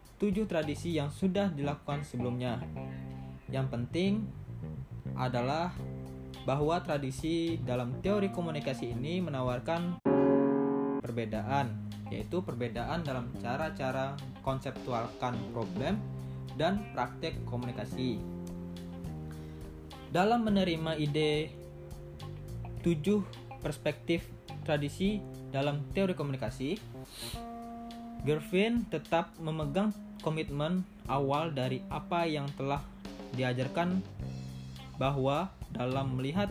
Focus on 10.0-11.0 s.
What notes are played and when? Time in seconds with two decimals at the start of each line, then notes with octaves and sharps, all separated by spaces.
10.05 D#2 C#3 F#3 C#4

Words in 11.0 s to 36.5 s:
perbedaan, yaitu perbedaan dalam cara-cara konseptualkan problem dan praktek komunikasi. Dalam menerima ide tujuh perspektif tradisi dalam teori komunikasi, Gervin tetap memegang komitmen awal dari apa yang telah diajarkan bahwa dalam melihat